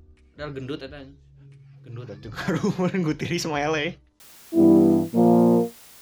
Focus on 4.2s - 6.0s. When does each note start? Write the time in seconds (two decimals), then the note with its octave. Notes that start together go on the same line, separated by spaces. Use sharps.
4.53 G2 E3 G3 B3 E4
5.12 A#2 F3 A#3